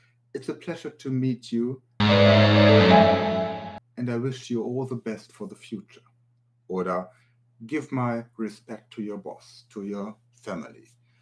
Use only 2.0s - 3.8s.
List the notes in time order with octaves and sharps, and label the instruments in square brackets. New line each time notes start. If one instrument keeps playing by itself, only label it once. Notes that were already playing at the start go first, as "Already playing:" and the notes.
Already playing: [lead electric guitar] G#2
[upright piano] B4 D5
C#5 E5
C#5
D5
A4 C#5
[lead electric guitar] F#2
[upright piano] E5 G#5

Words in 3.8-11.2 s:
and I wish you all the best for the future. Oder Give my respect to your boss, to your family.